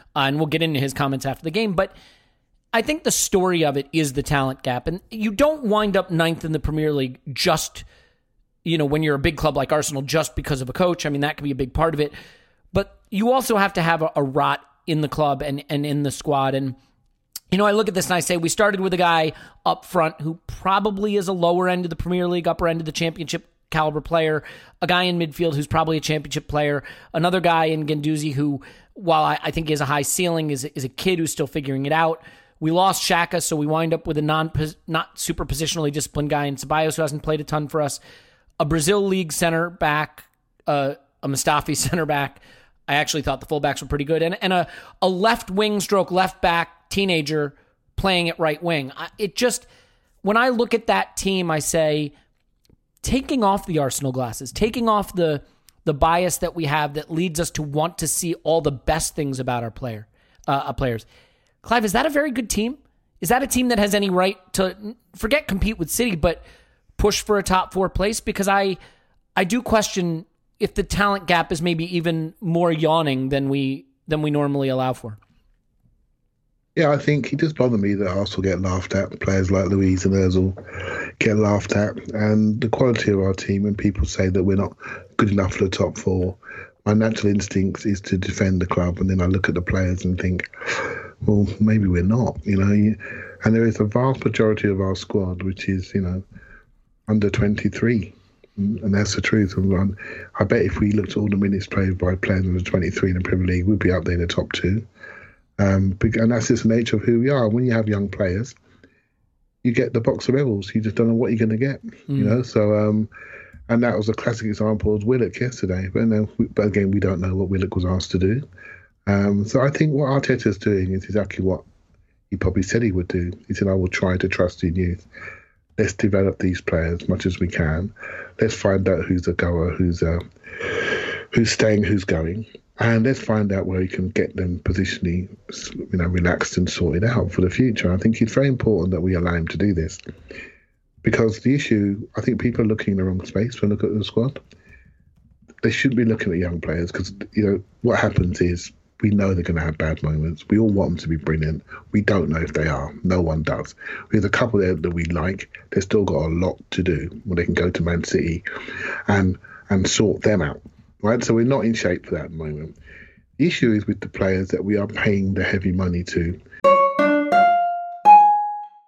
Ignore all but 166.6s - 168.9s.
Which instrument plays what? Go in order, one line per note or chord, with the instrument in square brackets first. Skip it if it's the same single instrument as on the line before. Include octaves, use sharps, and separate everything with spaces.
[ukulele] C#5
D4
F5
G#5